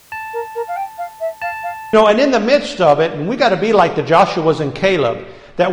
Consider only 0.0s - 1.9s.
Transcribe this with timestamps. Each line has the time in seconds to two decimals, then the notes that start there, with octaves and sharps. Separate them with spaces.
0.12 A5
0.33 A#4
0.55 A#4
0.67 F5
0.76 G5
0.98 F5
1.20 E5
1.41 F5 A5
1.63 F5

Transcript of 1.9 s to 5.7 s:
know, and in the midst of it, and we got to be like the Joshua's and Caleb, that